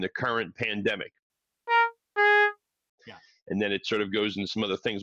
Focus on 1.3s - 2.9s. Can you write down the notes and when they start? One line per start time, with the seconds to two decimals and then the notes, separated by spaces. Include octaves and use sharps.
1.69 A#4
2.17 G#4